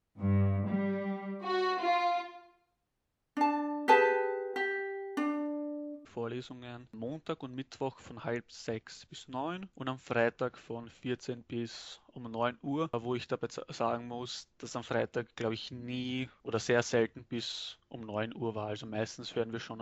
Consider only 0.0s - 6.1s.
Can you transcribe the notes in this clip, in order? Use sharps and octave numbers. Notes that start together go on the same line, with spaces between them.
G2
G3
F#4
F4
D4 A5
G4 G#4 B4 A5
G4
D4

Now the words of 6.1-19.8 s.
Vorlesungen Montag und Mittwoch von halb sechs bis neun und am Freitag von 14 bis um 9 Uhr, wo ich dabei sagen muss, dass am Freitag, glaube ich, nie oder sehr selten bis um 9 Uhr war. Also meistens hören wir schon